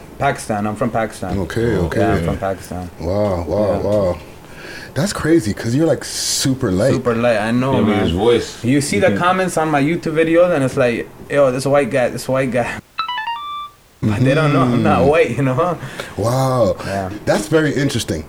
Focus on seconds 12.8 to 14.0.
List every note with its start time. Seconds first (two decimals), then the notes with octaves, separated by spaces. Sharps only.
12.99 E6
13.08 B5
13.18 A5
13.27 A#5
13.36 D6